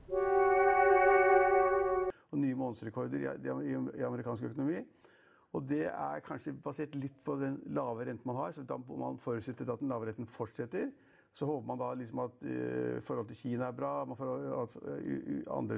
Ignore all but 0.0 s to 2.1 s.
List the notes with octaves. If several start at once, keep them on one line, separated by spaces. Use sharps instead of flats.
F#4 G4 C#5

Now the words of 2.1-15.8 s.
Og nye månedsrekorder i, amerikansk økonomi. Og det er kanskje basert litt på den lave renten man har. så da må man forutsetter at den lave renten fortsetter. Så håper man da liksom at uh, forholdet til Kina er bra, at uh, andre